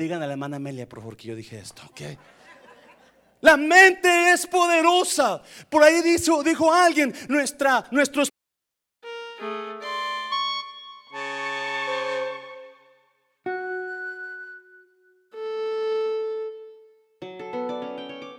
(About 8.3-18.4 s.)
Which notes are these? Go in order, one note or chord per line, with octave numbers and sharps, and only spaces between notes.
A#4
A3 G#4
D5 C6
C#6
C#3 A5 C#6
C5
F#4 F#6
A4
F#3
A4
B3
D5
C#4
G5
C#5
D6